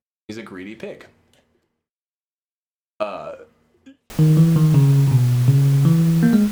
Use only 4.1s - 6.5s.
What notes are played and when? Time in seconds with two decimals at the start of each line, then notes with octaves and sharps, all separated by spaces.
4.19 D#3
4.37 E3
4.56 D#3
4.74 C#3
5.08 C#3
5.11 B2
5.48 C#3
5.85 E3
6.23 A#3
6.33 G#3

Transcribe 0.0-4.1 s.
He's a greedy pig. Uh,